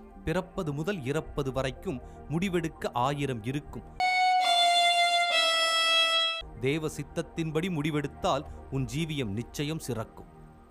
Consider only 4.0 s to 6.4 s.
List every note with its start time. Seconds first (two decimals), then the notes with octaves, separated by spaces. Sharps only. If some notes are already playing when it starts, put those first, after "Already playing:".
Already playing: F#5
4.41 F5
5.31 E5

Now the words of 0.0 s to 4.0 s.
பிறப்பது முதல் இறப்பது வரைக்கும் முடிவெடுக்க ஆயிரம் இருக்கும்.